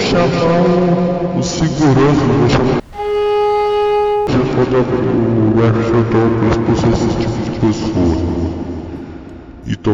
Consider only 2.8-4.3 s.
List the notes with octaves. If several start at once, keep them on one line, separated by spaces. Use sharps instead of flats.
G#4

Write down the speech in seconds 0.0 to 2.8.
chamar o, o segurança, vamos chamar